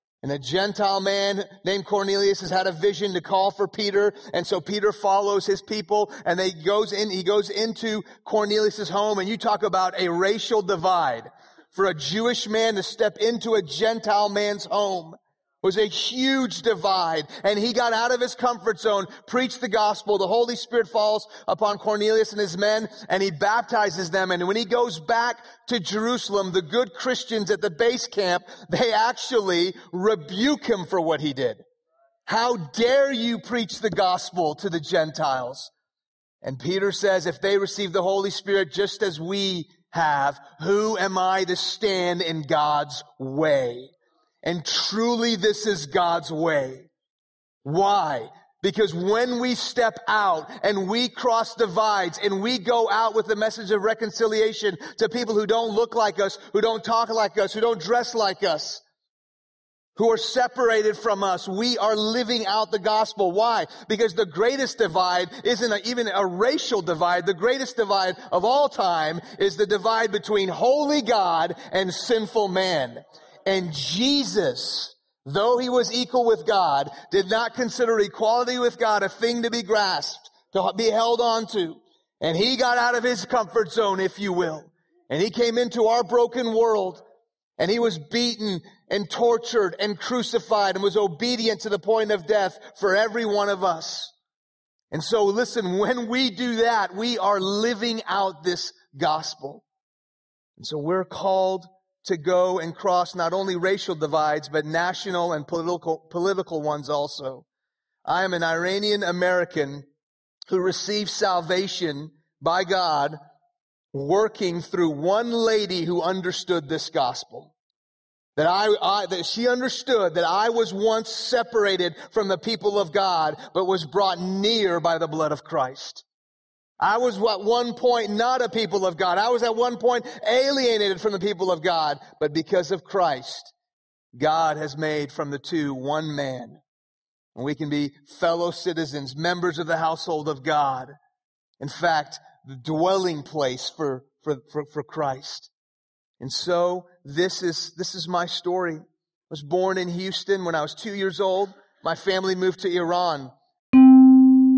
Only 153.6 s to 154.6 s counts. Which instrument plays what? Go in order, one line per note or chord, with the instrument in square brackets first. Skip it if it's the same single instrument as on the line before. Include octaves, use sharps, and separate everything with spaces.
[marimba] C4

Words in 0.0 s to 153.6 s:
And a Gentile man named Cornelius has had a vision to call for Peter. And so Peter follows his people and they goes in, he goes into Cornelius's home and you talk about a racial divide. For a Jewish man to step into a Gentile man's home was a huge divide and he got out of his comfort zone, preached the gospel. The Holy Spirit falls upon Cornelius and his men and he baptizes them. And when he goes back to Jerusalem, the good Christians at the base camp, they actually rebuke him for what he did. How dare you preach the gospel to the Gentiles? And Peter says, if they receive the Holy Spirit just as we have, who am I to stand in God's way? And truly this is God's way. Why? Because when we step out and we cross divides and we go out with the message of reconciliation to people who don't look like us, who don't talk like us, who don't dress like us, who are separated from us, we are living out the gospel. Why? Because the greatest divide isn't a, even a racial divide. The greatest divide of all time is the divide between holy God and sinful man. And Jesus, though he was equal with God, did not consider equality with God a thing to be grasped, to be held on to. And he got out of his comfort zone, if you will. And he came into our broken world and he was beaten and tortured and crucified and was obedient to the point of death for every one of us. And so listen, when we do that, we are living out this gospel. And so we're called to go and cross not only racial divides, but national and political, political ones also. I am an Iranian American who received salvation by God working through one lady who understood this gospel. That I, I, that she understood that I was once separated from the people of God, but was brought near by the blood of Christ. I was at one point not a people of God. I was at one point alienated from the people of God. But because of Christ, God has made from the two one man. And we can be fellow citizens, members of the household of God. In fact, the dwelling place for, for, for, for Christ. And so this is, this is my story. I was born in Houston when I was two years old. My family moved to Iran